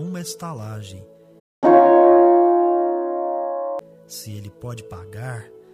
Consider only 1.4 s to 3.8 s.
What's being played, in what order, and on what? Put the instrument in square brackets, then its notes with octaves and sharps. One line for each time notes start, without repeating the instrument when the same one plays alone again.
[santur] C#4 D#4 F4 C#5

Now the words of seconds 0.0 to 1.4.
uma estalagem,